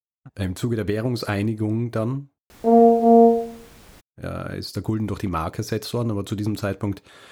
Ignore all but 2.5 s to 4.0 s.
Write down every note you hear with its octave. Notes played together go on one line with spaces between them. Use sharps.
A#3
A#3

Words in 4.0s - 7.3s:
ja, ist der Gulden durch die Mark ersetzt worden, aber zu diesem Zeitpunkt